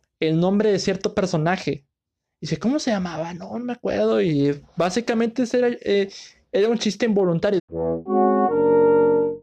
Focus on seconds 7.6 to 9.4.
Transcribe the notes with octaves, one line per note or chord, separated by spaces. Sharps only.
E2
G#3 C4 C#4 F#4
F#1 D4 A#4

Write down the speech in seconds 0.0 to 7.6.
el nombre de cierto personaje. Dice, ¿cómo se llamaba? No, no me acuerdo. Y básicamente era, eh, era un chiste involuntario.